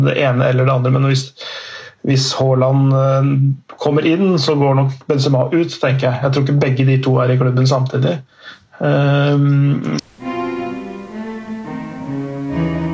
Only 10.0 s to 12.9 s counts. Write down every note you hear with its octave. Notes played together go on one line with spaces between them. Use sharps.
B2 C4 F4
G3
A3
D#3 C4
C#3
D#2 E3 D#4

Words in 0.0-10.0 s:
det ene eller det andre, men hvis, hvis Haaland eh, kommer inn, så går nok Benzema ut, tenker jeg. Jeg tror ikke begge de to er i klubben samtidig. Um,